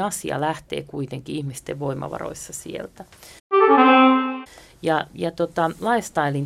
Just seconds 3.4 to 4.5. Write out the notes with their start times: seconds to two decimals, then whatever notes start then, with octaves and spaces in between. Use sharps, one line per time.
3.53 G4
3.61 A4
3.69 C#4
3.77 C4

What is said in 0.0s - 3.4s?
asia lähtee kuitenkin ihmisten voimavaroissa sieltä.